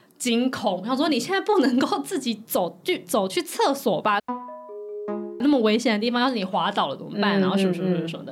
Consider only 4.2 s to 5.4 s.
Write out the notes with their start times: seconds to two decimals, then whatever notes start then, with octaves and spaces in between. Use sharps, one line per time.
4.28 B3 B5
4.48 D#5
4.69 G#4
4.89 G#4
5.08 G#3 F4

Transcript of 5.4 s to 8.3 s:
那么危险的地方，要是你滑倒了怎么办？然后什么什么什么什么的。